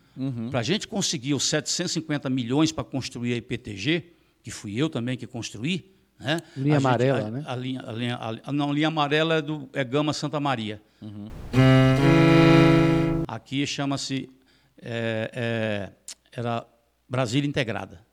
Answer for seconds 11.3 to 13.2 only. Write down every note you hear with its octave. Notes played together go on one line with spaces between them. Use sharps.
C3
C#3 E3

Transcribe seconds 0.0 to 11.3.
Para a gente conseguir os 750 milhões para construir a IPTG, que fui eu também que construí, Né? Linha A gente- amarela, a- né? A linha, a linha, a- não, linha amarela é, do, é Gama Santa Maria. Uhum.